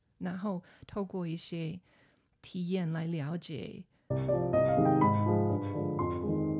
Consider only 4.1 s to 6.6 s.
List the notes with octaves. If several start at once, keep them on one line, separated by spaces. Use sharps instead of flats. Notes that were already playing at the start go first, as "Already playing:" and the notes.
Already playing: C2 D5
C3 F3 D5
C2 D#5
F5
C3 D#3 G#3
G5
G#2 B5
F3 G#3
G2
D3 F3 G#3
F2 C6
D#3 G#3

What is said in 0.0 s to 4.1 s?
然后透过一些体验来了解